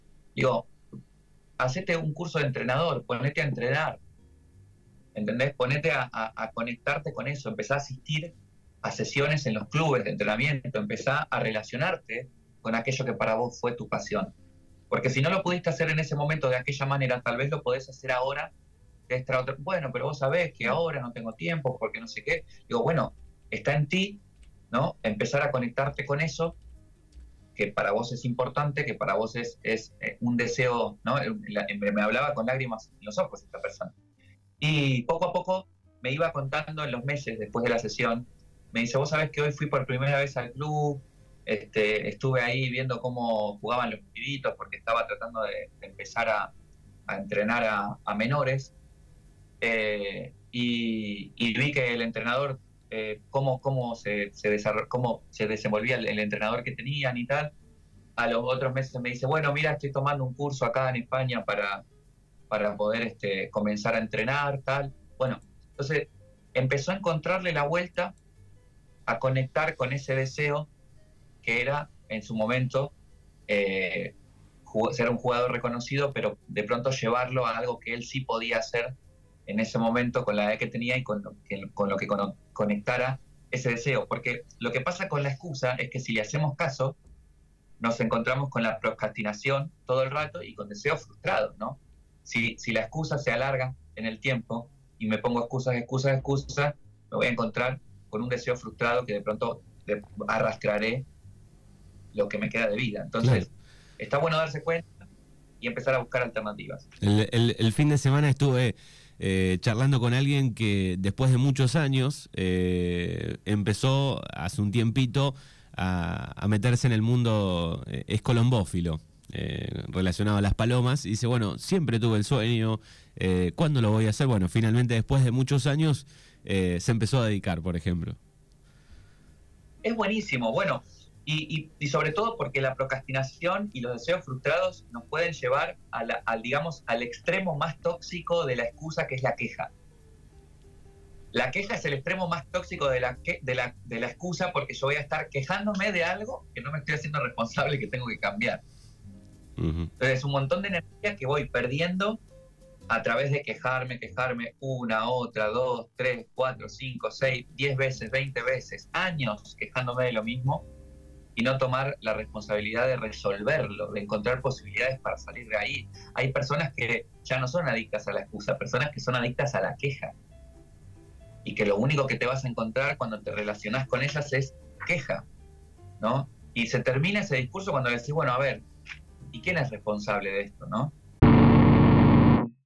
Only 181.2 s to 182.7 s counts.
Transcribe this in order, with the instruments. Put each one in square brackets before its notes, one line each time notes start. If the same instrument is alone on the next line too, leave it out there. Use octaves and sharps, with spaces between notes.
[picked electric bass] F#1 A#2 D3